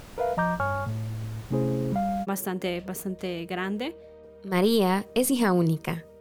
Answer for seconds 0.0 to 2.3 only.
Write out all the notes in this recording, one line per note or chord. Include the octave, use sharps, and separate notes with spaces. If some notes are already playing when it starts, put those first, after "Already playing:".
A#4 B4 E5 F5
F3 D#5 A#5 D6 G6
G2 C#5 G#5 C#6 F6
A2
C3 A3 C#4 E4 G#4 C5
G3 F5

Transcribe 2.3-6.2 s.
bastante, bastante grande. María es hija única.